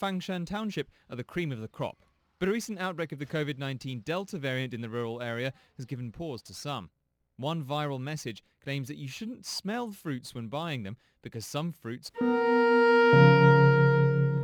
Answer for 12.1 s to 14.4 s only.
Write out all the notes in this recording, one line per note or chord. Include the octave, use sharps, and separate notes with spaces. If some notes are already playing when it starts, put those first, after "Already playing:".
B3 A#4
C#3 F3